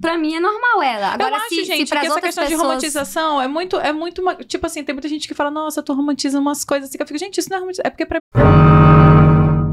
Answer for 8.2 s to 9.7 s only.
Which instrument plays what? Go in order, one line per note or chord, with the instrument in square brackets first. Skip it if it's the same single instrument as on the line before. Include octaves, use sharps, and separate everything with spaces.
[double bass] F#1 D#3